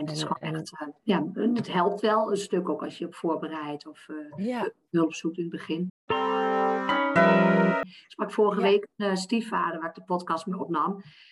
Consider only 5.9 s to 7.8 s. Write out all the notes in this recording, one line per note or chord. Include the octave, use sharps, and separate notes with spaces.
G3 C4 A4 A#5 C6
C#4 D#4 B5
F3 G3 A#4 B4 D#5 E5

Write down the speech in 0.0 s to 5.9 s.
het, is gewoon echt, uh, ja, het helpt wel een stuk ook als je op voorbereidt of uh, ja. hulp zoekt in het begin.